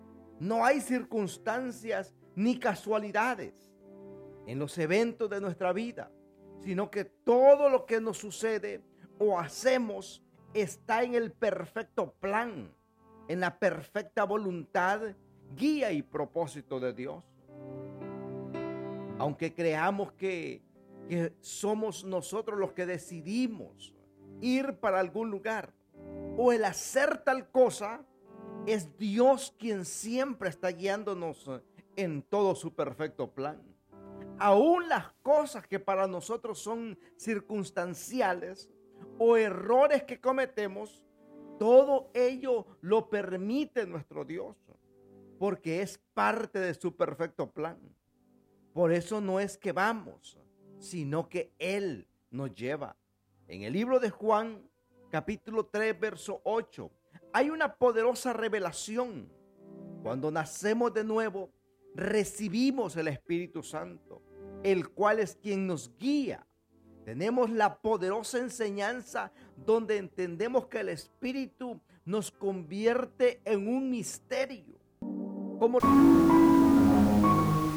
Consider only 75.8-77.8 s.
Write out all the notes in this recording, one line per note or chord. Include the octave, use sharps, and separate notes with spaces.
F#2 C#6
E3
F#2
E3 B5
F#2
F#2
G#2
G#2
G#2
D#3 C#6
D#3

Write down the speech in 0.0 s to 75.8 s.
no hay circunstancias ni casualidades en los eventos de nuestra vida, sino que todo lo que nos sucede o hacemos está en el perfecto plan, en la perfecta voluntad, guía y propósito de Dios. Aunque creamos que que somos nosotros los que decidimos ir para algún lugar o el hacer tal cosa, es Dios quien siempre está guiándonos en todo su perfecto plan. Aún las cosas que para nosotros son circunstanciales o errores que cometemos, todo ello lo permite nuestro Dios, porque es parte de su perfecto plan. Por eso no es que vamos sino que Él nos lleva. En el libro de Juan, capítulo 3, verso 8, hay una poderosa revelación. Cuando nacemos de nuevo, recibimos el Espíritu Santo, el cual es quien nos guía. Tenemos la poderosa enseñanza donde entendemos que el Espíritu nos convierte en un misterio, como